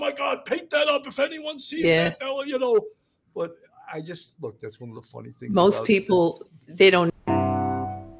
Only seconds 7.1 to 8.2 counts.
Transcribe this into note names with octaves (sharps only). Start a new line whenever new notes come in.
G2 C3 E4 E5 F#5